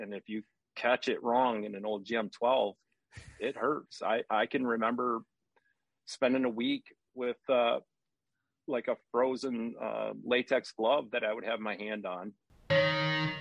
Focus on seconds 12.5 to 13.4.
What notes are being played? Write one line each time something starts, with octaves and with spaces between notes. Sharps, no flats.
D#3 C#5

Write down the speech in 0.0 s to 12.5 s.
And if you catch it wrong in an old GM12, it hurts. I, I can remember spending a week with uh, like a frozen uh, latex glove that I would have my hand on